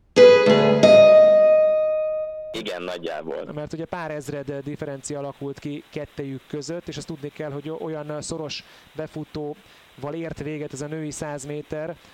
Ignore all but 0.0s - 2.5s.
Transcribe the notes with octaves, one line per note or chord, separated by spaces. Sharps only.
G#4 B4
D2 G#4
D#5